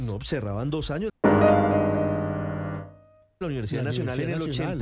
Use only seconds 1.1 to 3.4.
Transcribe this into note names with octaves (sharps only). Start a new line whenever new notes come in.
G#1 G2 D#3 G#3 D4 D5
D#5
F5
D#5
D#5